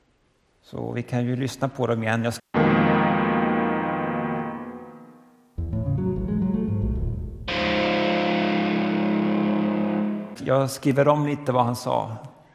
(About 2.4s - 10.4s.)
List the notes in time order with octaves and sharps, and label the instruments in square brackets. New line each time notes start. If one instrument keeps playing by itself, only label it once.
[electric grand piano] F2 B2 D#3 G#3 A#3 B3
[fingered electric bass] E2
A2
C#3
F#3
A1
G#3
F#3
A3
G#2
A#1
D#1
[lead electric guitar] G#2 F3